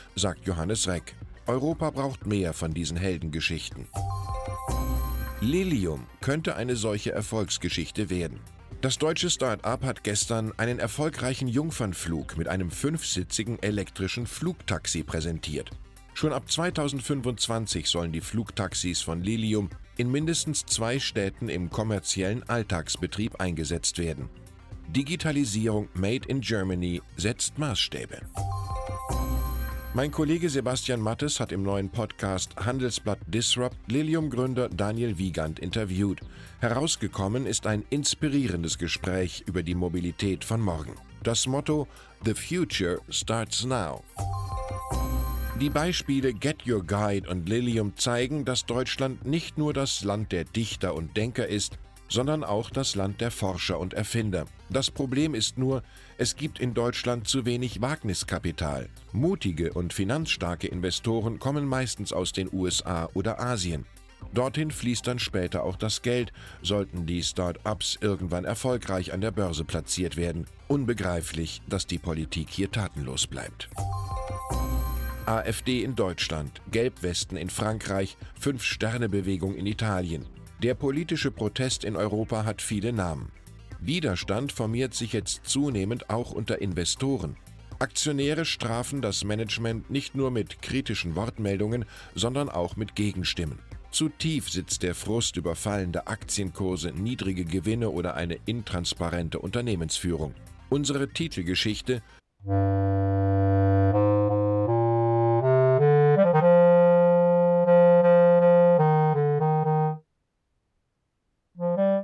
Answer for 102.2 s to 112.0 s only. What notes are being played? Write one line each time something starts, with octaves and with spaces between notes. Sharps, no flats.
G2
G#2
G#2
A#2
C3
D3
G3
F3
D#3
F3
F3
F3
F3
D#3
D3
D#3
D#3
F3
G3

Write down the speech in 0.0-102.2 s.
sagt Johannes Reck. Europa braucht mehr von diesen Heldengeschichten. Lilium könnte eine solche Erfolgsgeschichte werden. Das deutsche Start-up hat gestern einen erfolgreichen Jungfernflug mit einem fünfsitzigen elektrischen Flugtaxi präsentiert. Schon ab 2025 sollen die Flugtaxis von Lilium in mindestens zwei Städten im kommerziellen Alltagsbetrieb eingesetzt werden. Digitalisierung Made in Germany setzt Maßstäbe. Mein Kollege Sebastian Mattes hat im neuen Podcast Handelsblatt Disrupt Lilium-Gründer Daniel Wiegand interviewt. Herausgekommen ist ein inspirierendes Gespräch über die Mobilität von morgen. Das Motto The Future Starts Now. Die Beispiele Get Your Guide und Lilium zeigen, dass Deutschland nicht nur das Land der Dichter und Denker ist, sondern auch das Land der Forscher und Erfinder. Das Problem ist nur, es gibt in Deutschland zu wenig Wagniskapital. Mutige und finanzstarke Investoren kommen meistens aus den USA oder Asien. Dorthin fließt dann später auch das Geld, sollten die Start-ups irgendwann erfolgreich an der Börse platziert werden. Unbegreiflich, dass die Politik hier tatenlos bleibt. AfD in Deutschland, Gelbwesten in Frankreich, Fünf-Sterne-Bewegung in Italien. Der politische Protest in Europa hat viele Namen. Widerstand formiert sich jetzt zunehmend auch unter Investoren. Aktionäre strafen das Management nicht nur mit kritischen Wortmeldungen, sondern auch mit Gegenstimmen. Zu tief sitzt der Frust über fallende Aktienkurse, niedrige Gewinne oder eine intransparente Unternehmensführung. Unsere Titelgeschichte